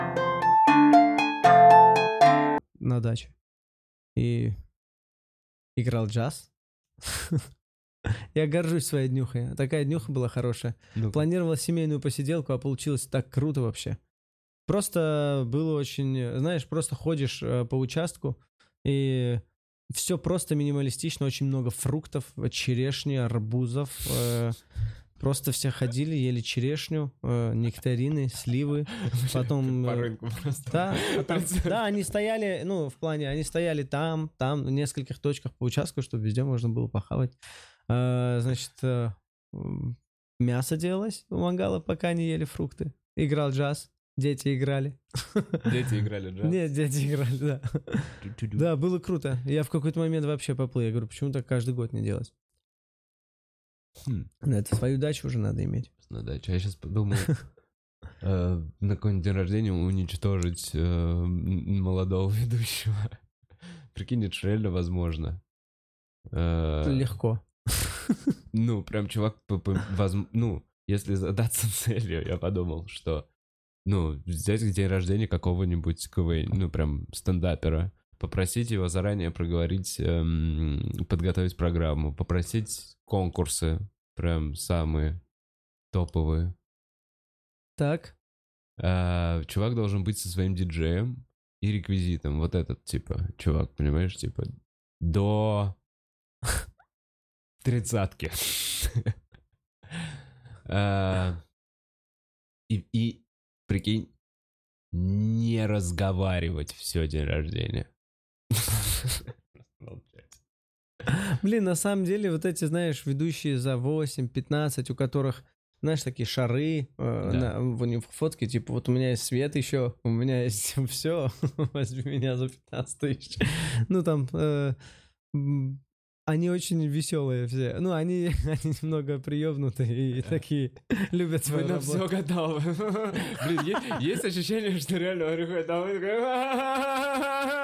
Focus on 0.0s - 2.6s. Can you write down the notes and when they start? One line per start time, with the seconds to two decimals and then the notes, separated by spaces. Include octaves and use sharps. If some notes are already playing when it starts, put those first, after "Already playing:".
Already playing: E2 C3 F3
0.16 C5
0.42 A5
0.67 D3 A3 D4 G#5
0.93 F5
1.18 G#5
1.44 C3 F3 A3 F5
1.70 A5
1.96 G#5
2.21 D3 A3 C4 F5